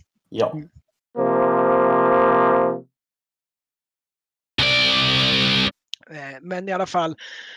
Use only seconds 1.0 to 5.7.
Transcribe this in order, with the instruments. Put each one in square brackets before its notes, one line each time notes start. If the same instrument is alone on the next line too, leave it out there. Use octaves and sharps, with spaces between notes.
[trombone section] C3 F3 A#3
[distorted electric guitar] C2 D5